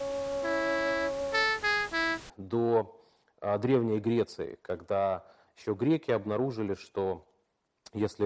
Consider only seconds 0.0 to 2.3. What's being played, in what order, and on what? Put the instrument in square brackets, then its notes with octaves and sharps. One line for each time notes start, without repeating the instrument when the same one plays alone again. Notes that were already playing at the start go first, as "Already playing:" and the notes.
Already playing: [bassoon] C#4
[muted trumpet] E4
A4
G#4
E4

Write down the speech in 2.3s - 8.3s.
до Древней Греции, когда еще греки обнаружили, что если